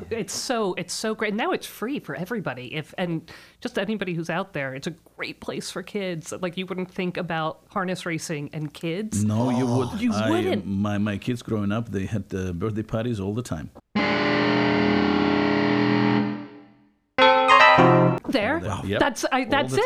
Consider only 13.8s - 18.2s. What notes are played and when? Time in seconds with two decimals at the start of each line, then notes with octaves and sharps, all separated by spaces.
13.96 G#3 D4
17.18 C4 A4
17.48 C#5 A#5 C6 D#6
17.60 D#5 G5 A5 B5 E6
17.78 C3 F3 D#4 F#4